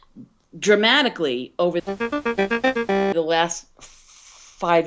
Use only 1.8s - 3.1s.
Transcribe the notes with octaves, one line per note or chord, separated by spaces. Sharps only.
G3
A#3
D4
A#3
G3
A#3
C4
A#3
G3